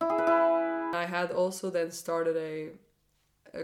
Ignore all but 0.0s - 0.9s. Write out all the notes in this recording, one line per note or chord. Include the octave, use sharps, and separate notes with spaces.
E4
G#4
B4
E4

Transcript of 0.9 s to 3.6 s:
I had also then started a a